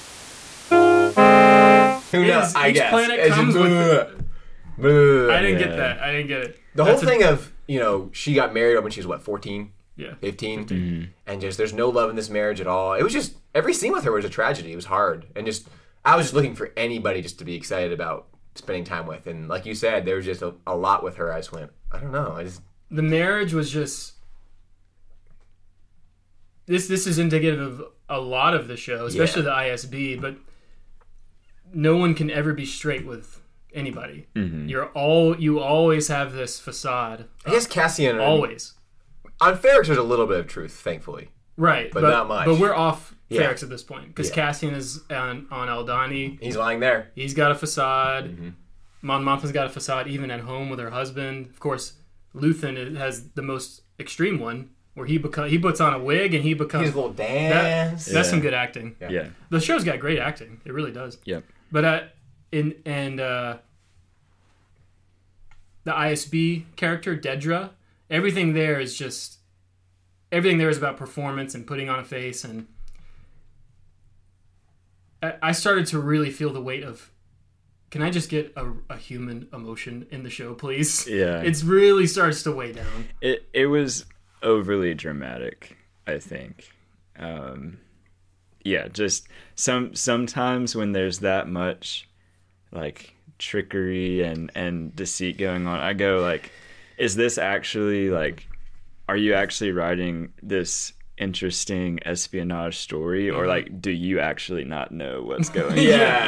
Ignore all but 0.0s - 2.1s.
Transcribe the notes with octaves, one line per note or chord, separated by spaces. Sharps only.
G#2 F4
D3 G#3 C4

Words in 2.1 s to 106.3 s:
Who It knows? is- I each guess. planet It's comes just- with. Bleh. I didn't Yeah. get that. I didn't get it. The whole That's a- thing of, you know, she got married when she was, what, 14? Yeah. 15, mm-hmm. and just there's no love in this marriage at all it was just every scene with her was a tragedy it was hard and just i was just looking for anybody just to be excited about spending time with and like you said there was just a, a lot with her i just went i don't know i just the marriage was just this this is indicative of a lot of the show especially the isb but no one can ever be straight with anybody. You're all you always have this facade. I guess cassian always. On Ferrix there's a little bit of truth thankfully. Right But not much. but we're off Yeah. Ferrix at this point because Yeah. cassian is on on Aldhani he's lying there. He's got a facade. Mm-hmm. mon mothma's got a facade even at home with her husband. Of course luthen has the most extreme one where he become he puts on a wig and he becomes he's a little That- dance that's some good acting. Yeah. The show's got great acting. It really does. Yeah, But uh, in and uh, the ISB character Dedra. Everything there is just everything there is about performance and putting on a face and I- I started to really feel the weight of can I just get a, a human emotion in the show, please? Yeah. It's really starts to weigh down. It it was overly dramatic, I think. Um, yeah, just some sometimes when there's that much like trickery and and deceit going on, I go like, is this actually like, are you actually writing this interesting espionage story, or mm-hmm. like, do you actually not know what's going Yeah.